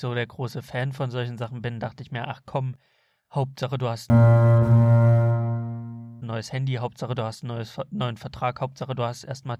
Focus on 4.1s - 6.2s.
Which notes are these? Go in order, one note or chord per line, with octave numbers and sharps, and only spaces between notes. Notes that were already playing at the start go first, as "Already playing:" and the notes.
Already playing: A#2
A#2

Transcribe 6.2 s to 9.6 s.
ein neues Handy, Hauptsache du hast einen neues, neuen Vertrag, Hauptsache du hast erstmal